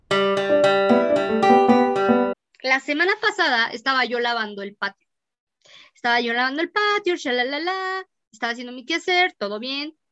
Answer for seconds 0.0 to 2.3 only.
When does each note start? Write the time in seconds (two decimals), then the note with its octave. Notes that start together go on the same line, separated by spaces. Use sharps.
0.11 G3
0.37 G3
0.50 D4
0.64 G3
0.89 B3 E4
1.10 D4
1.16 G3
1.29 A3
1.42 G4
1.49 B3
1.68 B3 G4
1.96 G3
2.09 B3